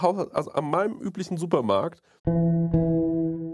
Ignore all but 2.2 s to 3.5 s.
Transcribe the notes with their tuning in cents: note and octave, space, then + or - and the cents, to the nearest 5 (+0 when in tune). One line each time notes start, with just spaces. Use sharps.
E3 +25
E3 -10